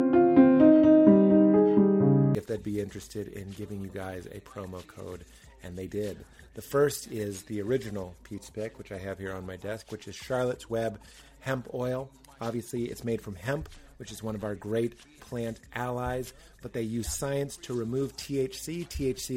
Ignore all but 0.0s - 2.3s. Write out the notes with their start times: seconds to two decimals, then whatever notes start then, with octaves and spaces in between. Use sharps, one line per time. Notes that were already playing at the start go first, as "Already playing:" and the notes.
Already playing: C4 C#4 F4
0.13 F4
0.36 C4
0.60 D#4
0.83 D#4
1.07 G3
1.30 D#4
1.54 G#4
1.77 G3
2.00 C#3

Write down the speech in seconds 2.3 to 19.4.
if they'd be interested in giving you guys a promo code. And they did. The first is the original Pete's Pick, which I have here on my desk, which is Charlotte's Web hemp oil. Obviously, it's made from hemp, which is one of our great plant allies, but they use science to remove THC. THC